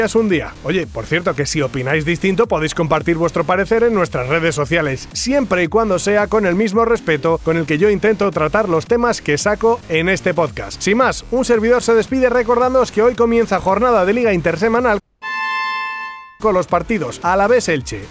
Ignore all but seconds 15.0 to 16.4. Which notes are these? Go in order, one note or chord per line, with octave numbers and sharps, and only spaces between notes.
A5 C6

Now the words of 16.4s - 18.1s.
con los partidos Alavés Elche,